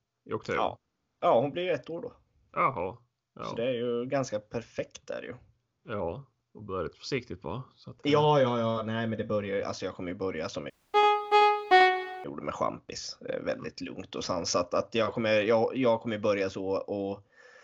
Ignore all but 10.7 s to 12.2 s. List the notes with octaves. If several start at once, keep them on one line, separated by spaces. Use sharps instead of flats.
G#4
G#4
F#4